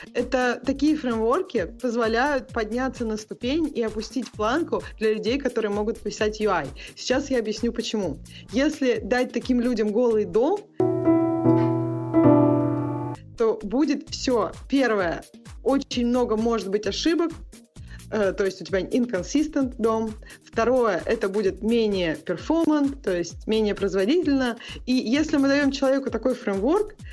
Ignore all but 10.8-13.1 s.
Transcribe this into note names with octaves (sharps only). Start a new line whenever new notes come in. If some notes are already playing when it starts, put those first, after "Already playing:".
Already playing: B2 E4 F#4
E4
B2 E4
E4
B2 D4